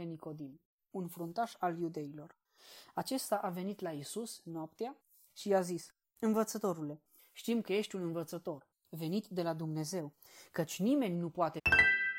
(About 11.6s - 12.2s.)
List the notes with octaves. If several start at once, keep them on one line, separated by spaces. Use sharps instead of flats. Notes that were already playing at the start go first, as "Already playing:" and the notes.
E7
G6
B6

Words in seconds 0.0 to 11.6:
Nicodim, un fruntaș al iudeilor. Acesta a venit la Isus noaptea și i-a zis, Învățătorule, știm că ești un învățător, venit de la Dumnezeu, căci nimeni nu poate